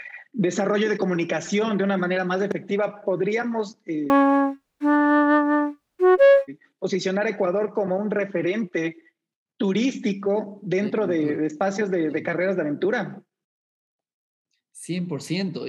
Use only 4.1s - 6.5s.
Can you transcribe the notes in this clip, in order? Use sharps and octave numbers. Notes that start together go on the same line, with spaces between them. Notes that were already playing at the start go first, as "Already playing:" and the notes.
Already playing: C#4
D4
F#4
C#5